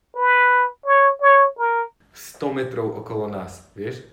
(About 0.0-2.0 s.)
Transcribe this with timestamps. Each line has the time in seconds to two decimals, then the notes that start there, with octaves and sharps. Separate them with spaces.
0.15 B4
0.86 C#5
1.21 C#5
1.57 A#4